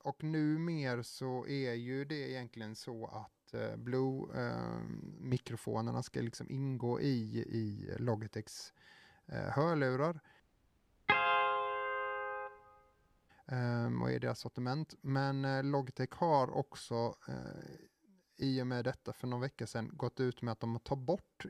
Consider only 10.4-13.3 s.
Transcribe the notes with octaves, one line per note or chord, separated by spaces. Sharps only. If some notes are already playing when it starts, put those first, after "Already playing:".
G#4 C5 F5